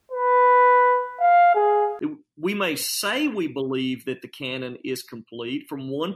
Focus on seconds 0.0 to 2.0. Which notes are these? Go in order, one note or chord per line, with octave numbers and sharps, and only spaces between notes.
B4
F5
G#4